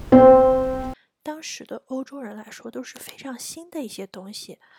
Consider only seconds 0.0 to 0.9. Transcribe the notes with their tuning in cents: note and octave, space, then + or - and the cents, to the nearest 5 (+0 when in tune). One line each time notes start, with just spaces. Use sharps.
C4 +0 C5 -15